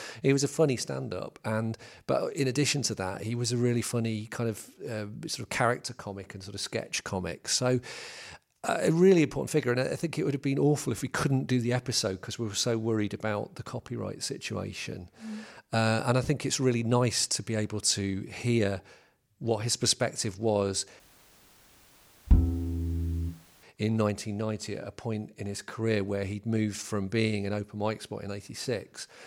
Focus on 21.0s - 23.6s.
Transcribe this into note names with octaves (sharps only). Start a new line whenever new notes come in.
E2 C4